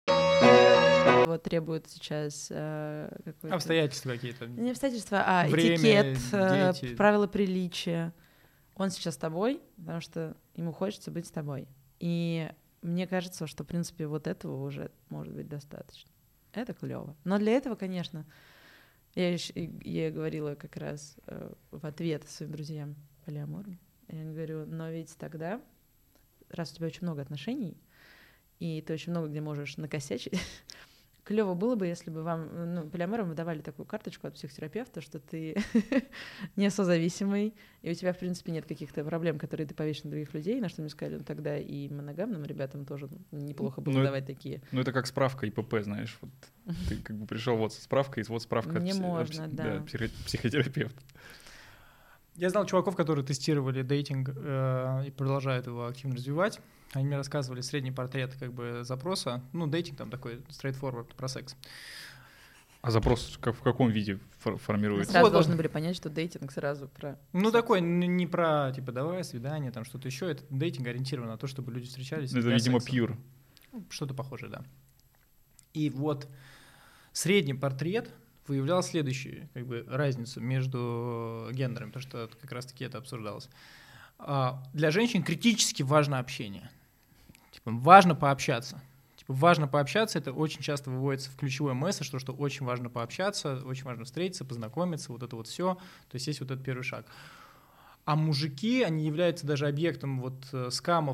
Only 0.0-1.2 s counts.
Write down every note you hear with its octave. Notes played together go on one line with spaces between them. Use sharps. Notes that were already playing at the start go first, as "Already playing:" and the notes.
E2 C#5
B2 B3 F#4 B4
E2
B2 B3 F#4 B4